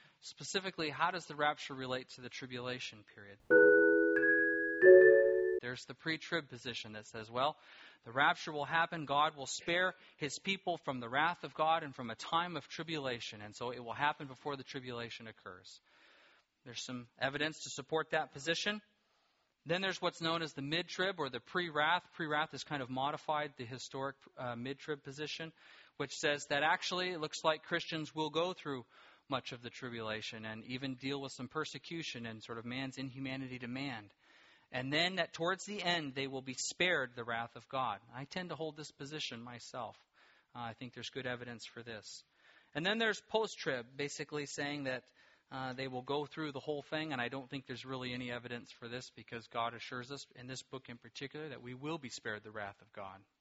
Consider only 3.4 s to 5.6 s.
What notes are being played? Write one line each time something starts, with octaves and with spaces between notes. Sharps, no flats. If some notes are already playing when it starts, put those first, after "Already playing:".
E4 G#4 B4 F#6
G#6
F#4 A4 C#5 A6
A6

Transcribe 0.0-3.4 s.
Specifically, how does the rapture relate to the tribulation period?